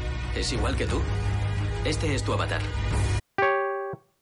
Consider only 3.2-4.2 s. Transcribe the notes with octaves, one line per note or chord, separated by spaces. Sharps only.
G4 C#5